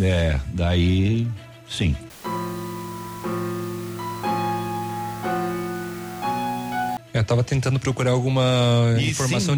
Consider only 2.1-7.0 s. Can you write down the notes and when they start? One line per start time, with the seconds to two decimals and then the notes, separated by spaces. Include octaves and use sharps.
2.24 A2 F3 B5
3.24 A2 F3
3.99 B5
4.23 A2 F3 G#5
5.23 A2 F3 F#5
6.22 B2 F#3 G#5
6.72 F#5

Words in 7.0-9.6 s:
Eu tava tentando procurar alguma E informação sim.